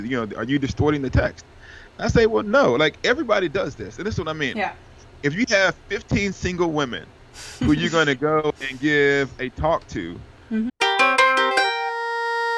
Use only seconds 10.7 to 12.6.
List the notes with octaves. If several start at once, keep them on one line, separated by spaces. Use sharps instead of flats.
G4 A#4
C4 C#5
C4 C5
G4 A#4
C5
G5
A#4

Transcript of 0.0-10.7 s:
You know, are you distorting the text?" I say, "Well, no. Like everybody does this, and this is what I mean. yeah. If you have 15 single women who you're going to go and give a talk to, Mhm.